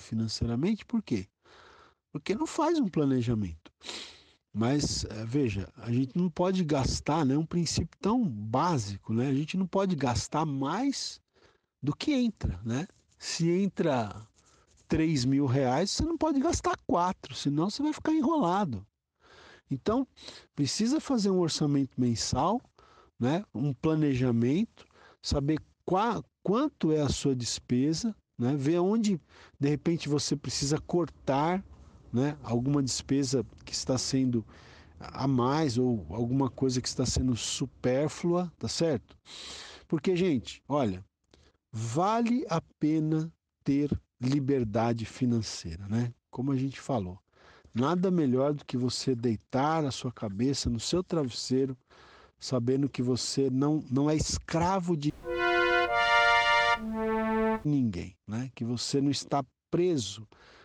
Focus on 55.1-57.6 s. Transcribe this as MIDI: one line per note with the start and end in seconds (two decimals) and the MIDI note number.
55.25 55.85 65
55.25 55.85 71
55.86 56.73 70
55.86 56.73 74
55.86 56.73 77
56.78 57.55 57